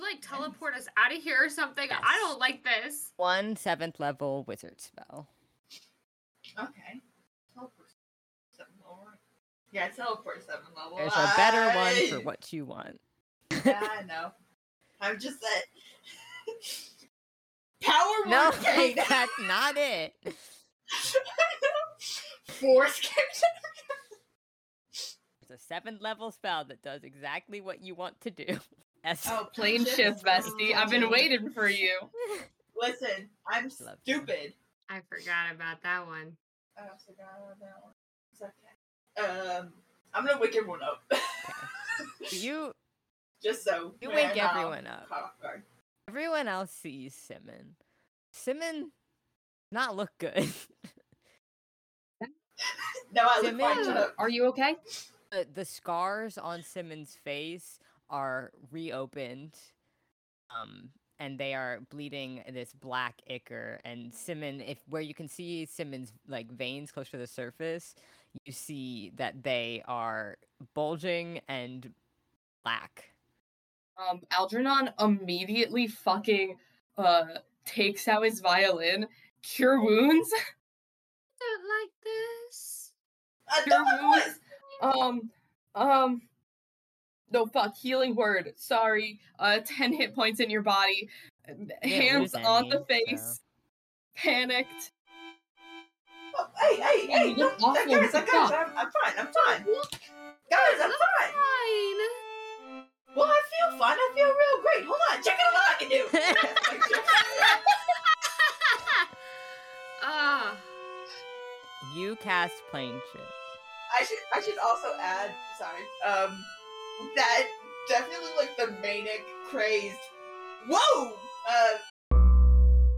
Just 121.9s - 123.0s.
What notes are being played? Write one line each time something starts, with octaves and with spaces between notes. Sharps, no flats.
B1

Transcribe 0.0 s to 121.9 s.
like teleport us out of here or something? Yes. I don't like this. One seventh level wizard spell. okay. Teleport seven level. Yeah, teleport seven level. There's a better one for what you want. yeah, I know. I'm just that power No, word that's not it. Force character. It's a seventh level spell that does exactly what you want to do. As Oh, Plane shift, bestie. I've been waiting for you. Listen, I'm Love you. stupid. I forgot about that one. Oh, I forgot about that one. It's okay. Um, I'm gonna wake everyone up. you Just so You wake everyone up. Caught. Everyone else sees Simmon. Simmon not look good. No, I look fine. Are you okay? The, the scars on Simmon's face are reopened. Um and they are bleeding this black ichor and Simmon if where you can see Simmon's like veins close to the surface, you see that they are bulging and black. Um, Algernon immediately fucking uh takes out his violin, cure wounds. I Don't like this. I Cure wounds. Um, um, no fuck, healing word. Sorry. Uh, ten hit points in your body. didn't Hands lose on the any, face. Panicked. Oh, hey, hey, Yeah, hey! you No, look awful guys, guys. I'm, I'm fine. I'm fine. Guys, I'm fine. Fine. Well, I feel fine. I feel real great. Hold on, check out what I can do. Ah. You cast plane shift. I should I should also add, sorry, um, that definitely like the manic, crazed, whoa, uh,